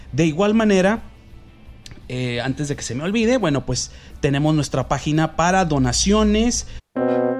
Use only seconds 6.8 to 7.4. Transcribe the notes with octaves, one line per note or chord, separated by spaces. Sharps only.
B2 C4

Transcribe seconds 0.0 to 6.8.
De igual manera, eh, antes de que se me olvide, bueno, pues tenemos nuestra página para donaciones.